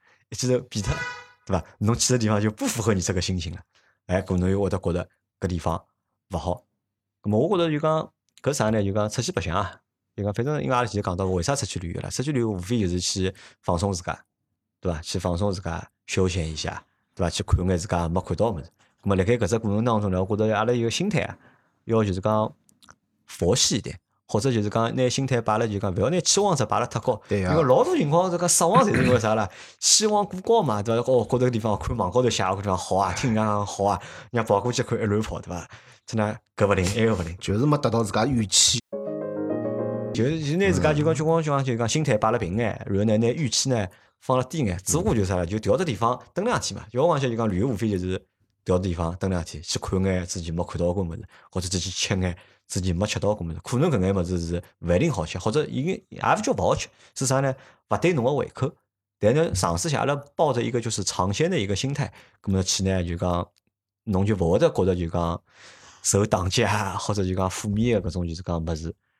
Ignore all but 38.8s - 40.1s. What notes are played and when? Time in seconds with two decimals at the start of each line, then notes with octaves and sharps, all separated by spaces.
38.92 G#3 C#5
39.06 D#3 D#5
39.21 G#2 C5
39.35 G#2 A#4
39.50 A#2 D#5
39.64 G#3 C#5
39.78 A#2 C5
39.93 G#3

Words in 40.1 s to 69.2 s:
就就拿自家就讲就光就讲就讲心态摆了平眼，然后呢拿预期呢放了低眼，只不过就是啥了，就调只地方蹲两天嘛。就我讲起就讲旅游无非就是调地方蹲两天，去看眼自己没看到过物事，或者自己吃眼自己没吃到过物事。可能搿眼物事是勿一定好吃，或者已经也勿叫勿好吃，是啥呢？勿对侬个胃口。但呢，尝试下阿拉抱着一个就是尝鲜的一个心态，咁么去呢就讲，侬就勿会得觉着就讲受打击啊， 或者就讲负面的搿种就是讲物事